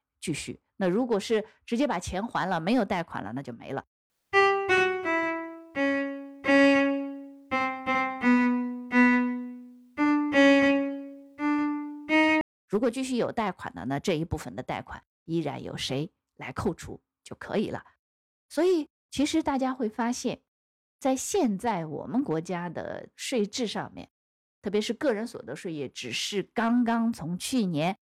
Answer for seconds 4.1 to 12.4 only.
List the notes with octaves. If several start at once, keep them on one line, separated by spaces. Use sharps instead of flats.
G4
F#4
E4
C#4
C#4
C4
C4
B3
B3
D4
C#4
D4
D#4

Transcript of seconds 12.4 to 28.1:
如果继续有贷款的，那这一部分的贷款依然由谁来扣除就可以了。所以其实大家会发现，在现在我们国家的税制上面，特别是个人所得税，也只是刚刚从去年。